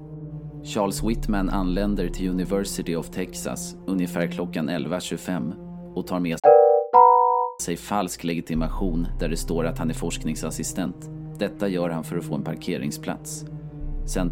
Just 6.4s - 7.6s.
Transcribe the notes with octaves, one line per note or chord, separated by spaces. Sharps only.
A#4 B4 D5 F#5 G5
B4 F#5 A#5 B5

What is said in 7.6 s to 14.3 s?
sig falsk legitimation där det står att han är forskningsassistent. Detta gör han för att få en parkeringsplats. Sen